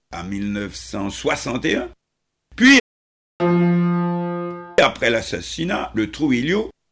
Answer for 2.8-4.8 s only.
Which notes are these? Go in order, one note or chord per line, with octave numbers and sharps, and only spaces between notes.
F3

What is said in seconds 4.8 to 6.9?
après l'assassinat, le Trujillo,